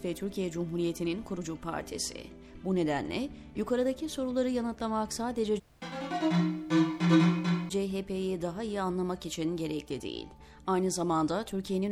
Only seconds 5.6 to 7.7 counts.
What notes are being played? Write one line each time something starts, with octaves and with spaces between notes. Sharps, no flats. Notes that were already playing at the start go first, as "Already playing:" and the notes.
A#3
C4
C#4
F4
D#4
F3
D#3
F3
D#3
F3
F3